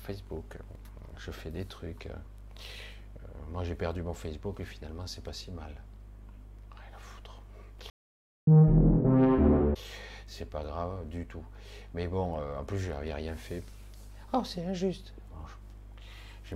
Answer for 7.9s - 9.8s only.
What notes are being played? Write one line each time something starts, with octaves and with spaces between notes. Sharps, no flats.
D#3
E1
C3
D2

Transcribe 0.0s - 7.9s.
Facebook, je fais des trucs. Euh, moi j'ai perdu mon Facebook et finalement c'est pas si mal. Rien à foutre.